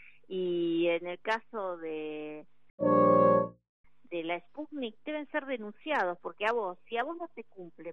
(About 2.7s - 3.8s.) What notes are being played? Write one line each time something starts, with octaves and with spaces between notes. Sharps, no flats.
A#1 G3 D4 C5 C#5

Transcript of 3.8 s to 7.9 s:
de la Sputnik, deben ser denunciados, porque a vos, si a vos no te cumple,